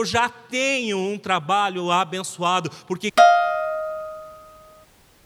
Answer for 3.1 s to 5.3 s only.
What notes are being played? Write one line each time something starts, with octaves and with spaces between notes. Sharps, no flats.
D#5 F5